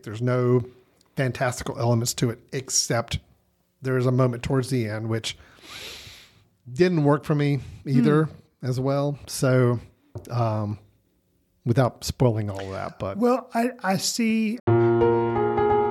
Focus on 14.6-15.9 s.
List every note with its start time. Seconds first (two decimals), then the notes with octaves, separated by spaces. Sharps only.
14.67 A#2
15.01 A#4
15.35 G#4
15.57 G#4
15.70 G#4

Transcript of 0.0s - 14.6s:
There's no fantastical elements to it, except there is a moment towards the end which didn't work for me either as well. So, um, without spoiling all of that, but Well, I, I see.